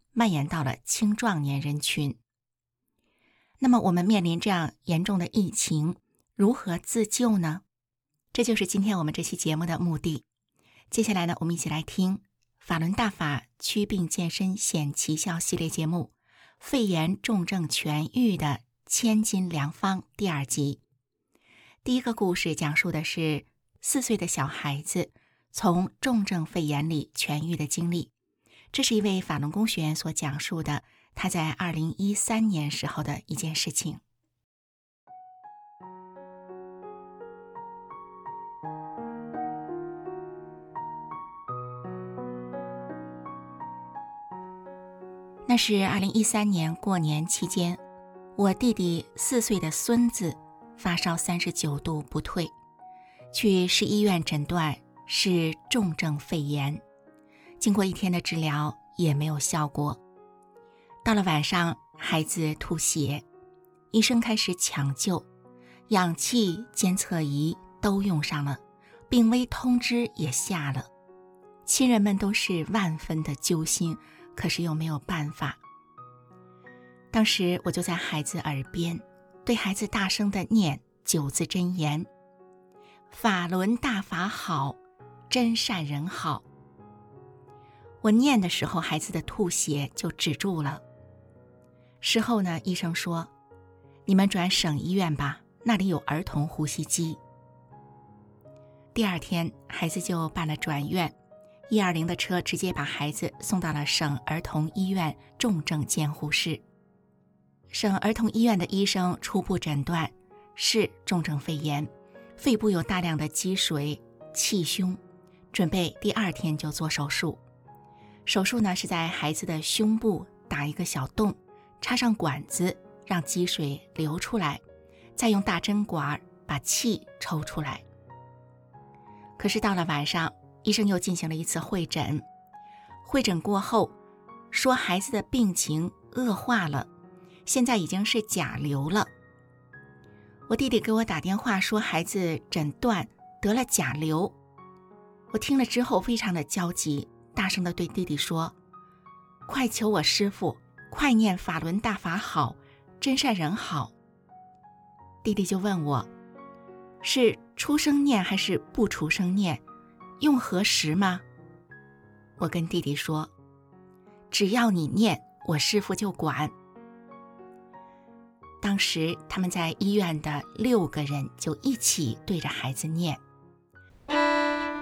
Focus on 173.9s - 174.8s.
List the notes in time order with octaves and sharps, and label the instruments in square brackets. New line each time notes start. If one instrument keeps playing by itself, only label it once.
[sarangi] D4 [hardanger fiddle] E4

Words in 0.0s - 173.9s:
蔓延到了青壮年人群。那么，我们面临这样严重的疫情，如何自救呢？这就是今天我们这期节目的目的。接下来呢，我们一起来听《法轮大法祛病健身显奇效》系列节目《肺炎重症痊愈的千金良方》第二集。第一个故事讲述的是四岁的小孩子从重症肺炎里痊愈的经历。这是一位法轮功学员所讲述的，他在二零一三年时候的一件事情。那是二零一三年过年期间，我弟弟四岁的孙子。发烧三十九度不退，去市医院诊断是重症肺炎，经过一天的治疗也没有效果。到了晚上，孩子吐血，医生开始抢救，氧气监测仪都用上了，病危通知也下了，亲人们都是万分的揪心，可是又没有办法。当时我就在孩子耳边。对孩子大声地念九字真言：“法轮大法好，真善人好。”我念的时候，孩子的吐血就止住了。事后呢，医生说：“你们转省医院吧，那里有儿童呼吸机。”第二天，孩子就办了转院，一二零的车直接把孩子送到了省儿童医院重症监护室。省儿童医院的医生初步诊断是重症肺炎，肺部有大量的积水、气胸，准备第二天就做手术。手术呢是在孩子的胸部打一个小洞，插上管子，让积水流出来，再用大针管把气抽出来。可是到了晚上，医生又进行了一次会诊，会诊过后说孩子的病情恶化了。现在已经是甲流了。我弟弟给我打电话说，孩子诊断得了甲流。我听了之后非常的焦急，大声的对弟弟说：“快求我师傅，快念法轮大法好，真善人好。”弟弟就问我：“是出声念还是不出声念？用何时吗？”我跟弟弟说：“只要你念，我师傅就管。”当时他们在医院的六个人就一起对着孩子念。